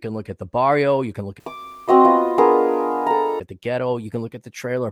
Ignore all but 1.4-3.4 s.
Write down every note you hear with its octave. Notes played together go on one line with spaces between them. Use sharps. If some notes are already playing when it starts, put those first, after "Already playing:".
D6
C4 F#4 D#5 C6
B3 F4
B3 D4 G#4 A#4
A4 A#5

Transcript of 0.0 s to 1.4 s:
can look at the barrio, you can look